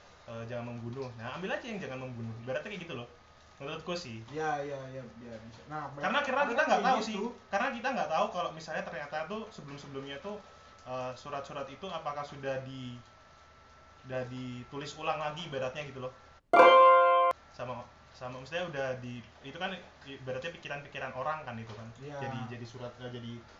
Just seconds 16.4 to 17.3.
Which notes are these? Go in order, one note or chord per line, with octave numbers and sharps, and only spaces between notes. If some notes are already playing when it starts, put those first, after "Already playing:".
C5 F5 C6 D6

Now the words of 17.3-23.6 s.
Sama sama maksudnya udah di itu kan ibaratnya pikiran-pikiran orang kan itu kan. Iya. jadi jadi surat eh, jadi